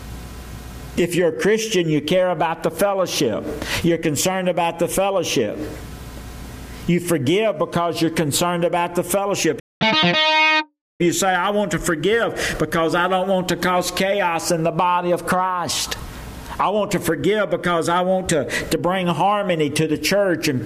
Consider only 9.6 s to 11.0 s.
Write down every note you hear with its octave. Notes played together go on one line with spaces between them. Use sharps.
A3
D#4
F3
D#4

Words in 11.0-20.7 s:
You say, I want to forgive because I don't want to cause chaos in the body of Christ. I want to forgive because I want to, to bring harmony to the church and